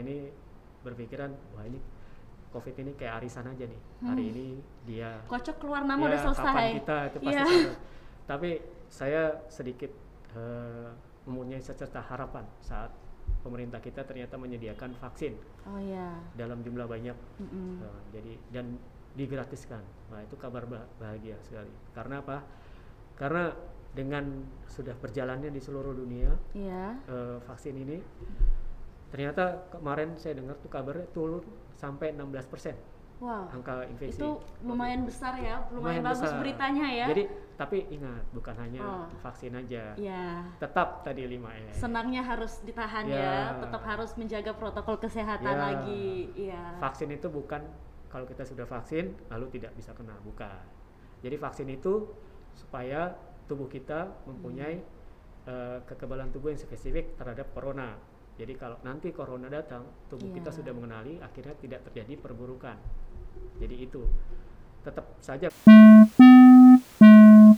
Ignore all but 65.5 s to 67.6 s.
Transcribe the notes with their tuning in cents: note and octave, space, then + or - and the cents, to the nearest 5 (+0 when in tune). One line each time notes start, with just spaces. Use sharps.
A3 -25
B3 +45
A3 -45